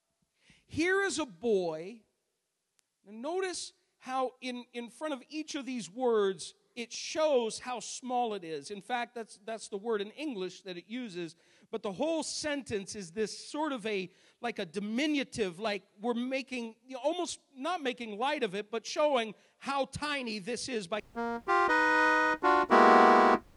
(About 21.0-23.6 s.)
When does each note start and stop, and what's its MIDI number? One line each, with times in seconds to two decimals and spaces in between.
21.16 21.36 58
21.48 21.67 65
21.48 21.67 67
21.68 22.33 63
21.68 22.33 71
21.68 22.33 75
22.43 22.63 62
22.43 22.63 65
22.43 22.63 66
22.70 23.34 56
22.70 23.34 58
22.70 23.34 59
22.70 23.34 64
22.70 23.34 66
22.70 23.34 67